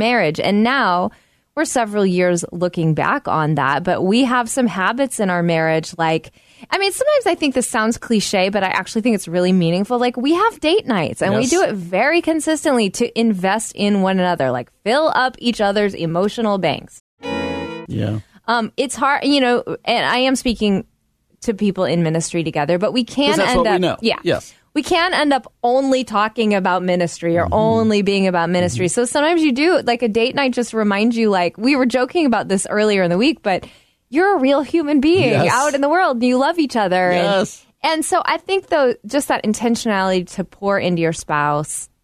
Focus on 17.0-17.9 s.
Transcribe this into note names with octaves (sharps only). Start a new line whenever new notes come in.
F2 E3 A3 C#4 A#4 B4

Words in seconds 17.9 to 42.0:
Yeah. Um, it's hard, you know, and I am speaking to people in ministry together, but we can end what we up, know. yeah, Yes. we can't end up only talking about ministry or only being about ministry. So sometimes you do like a date night just reminds you like we were joking about this earlier in the week, but you're a real human being Yes. out in the world and you love each other. And- Yes. And, so I think though just that intentionality to pour into your spouse,